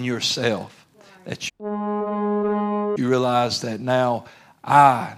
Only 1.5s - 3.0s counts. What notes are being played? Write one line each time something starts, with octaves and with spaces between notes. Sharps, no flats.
G#3
G#3
G#3